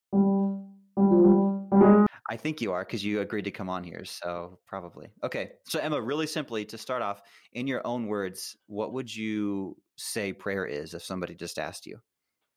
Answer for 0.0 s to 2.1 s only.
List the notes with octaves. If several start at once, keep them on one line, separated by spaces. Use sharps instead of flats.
G3
G3
F3
G3
G3
G#3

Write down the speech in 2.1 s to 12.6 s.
I think you are because you agreed to come on here. So probably. Okay. So, Emma, really simply to start off, in your own words, what would you say prayer is if somebody just asked you?